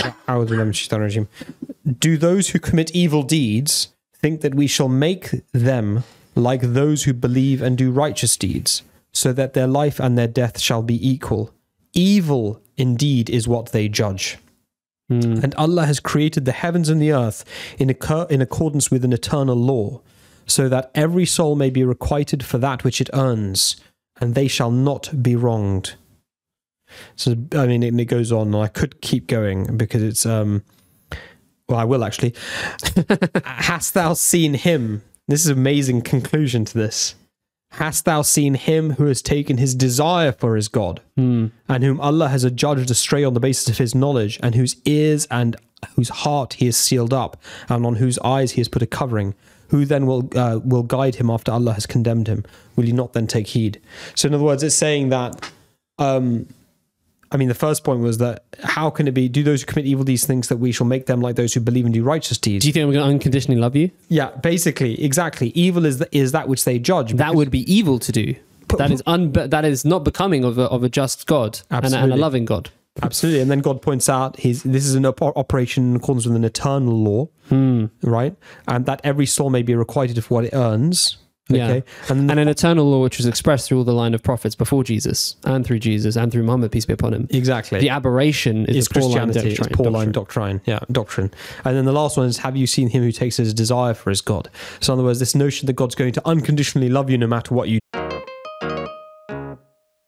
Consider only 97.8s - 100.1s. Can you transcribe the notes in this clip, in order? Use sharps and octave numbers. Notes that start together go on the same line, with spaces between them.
D#2 D#3 F#3 A#3 A#4
C5
C5
D#5
D#2 D#3 F#3 A#3 F5
D#5
C#5
D#5
C#2 C#3 G#3